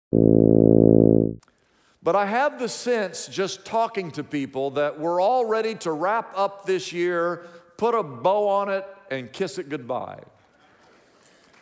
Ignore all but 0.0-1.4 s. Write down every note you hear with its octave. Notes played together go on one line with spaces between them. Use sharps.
A1